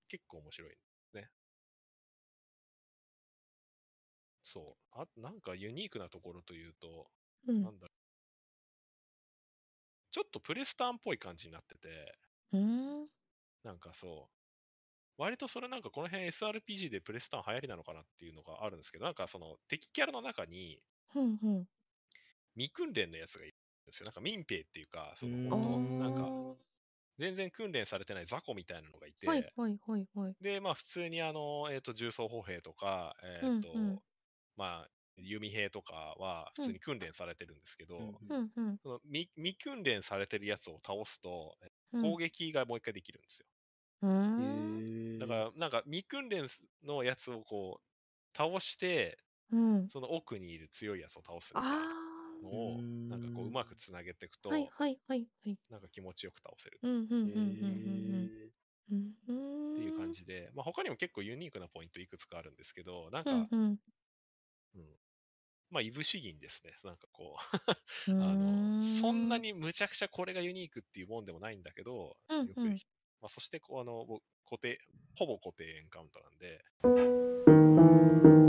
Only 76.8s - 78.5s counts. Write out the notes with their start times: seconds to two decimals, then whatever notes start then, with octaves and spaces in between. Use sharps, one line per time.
76.84 B3
77.47 D#3
77.77 E3
78.24 D#3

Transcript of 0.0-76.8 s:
結構面白いね。そう。あなんかユニークなところというと、うん。なんだろう。ちょっとプレスターンっぽい感じになってて、うん。なんかそう、割とそれなんかこの辺 SRPG でプレスターン流行りなのかなっていうのがあるんですけど、なんかその敵キャラの中に うんうん。未訓練のやつがいるんですよ。なんか民兵っていうか、そのうん。本当なんかあ全然訓練されてない雑魚みたいなのがいて、ーはいはいはいはい。で、まあ普通にあの、えっ、と、重装歩兵とか、えっ、と、うんうんまあ、弓兵とかは普通に訓練されてるんですけど、うんうんその未未訓練されてるやつを倒すと、攻撃がもう一回できるんですよ。うーん。だから、なんか未訓練のやつをこう、倒して、うん。その奥にいる強いやつを倒すみたいなあのを、うんなんかこう、うまくつなげていくと、あはいはいはいはい。なんか気持ちよく倒せるっていう感じで、まあ他にも結構ユニークなポイントいくつかあるんですけど、なんか、うんうんうんまあ、いぶし銀ですね。なんかこう あの、そんなにむちゃくちゃこれがユニークっていうもんでもないんだけど、うんよく、うんまあ、そしてこう、あの、ぼ固定、ほぼ固定エンカウントなんで、